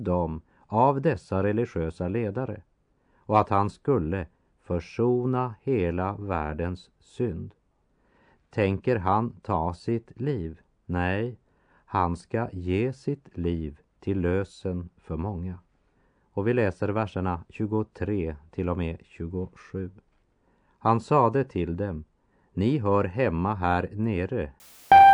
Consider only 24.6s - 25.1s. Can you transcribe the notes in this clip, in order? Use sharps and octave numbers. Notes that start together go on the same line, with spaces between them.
G5